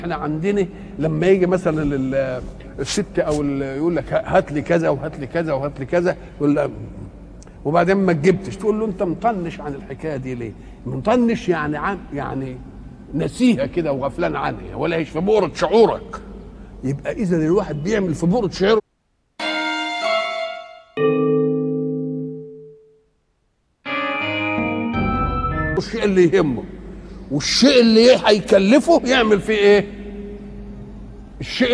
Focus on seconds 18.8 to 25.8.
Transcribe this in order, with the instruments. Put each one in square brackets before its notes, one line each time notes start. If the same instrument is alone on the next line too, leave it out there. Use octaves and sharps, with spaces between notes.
[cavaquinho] D#4 [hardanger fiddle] F5
[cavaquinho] E5 C#6
[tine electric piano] D#3 C4 [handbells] A4
[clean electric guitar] C#4 D4 G#4 [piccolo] D7
[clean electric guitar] G#2 D#4 G#4
[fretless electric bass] A#3
[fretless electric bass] F#1 D2 G2 [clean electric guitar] G5 [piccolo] E6
[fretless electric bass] F1 C#2 B3
[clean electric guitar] D#3 [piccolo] A6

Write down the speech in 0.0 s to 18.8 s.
إحنا عندنا لما يجي مثلا الست أو يقول لك هات لي كذا وهات لي كذا وهات لي كذا يقول وبعدين ما تجبتش تقول له أنت مطنش عن الحكاية دي ليه؟ مطنش يعني عن يعني نسيها كده وغفلان عنها ولا هيش في بؤرة شعورك يبقى إذا الواحد بيعمل في بؤرة شعوره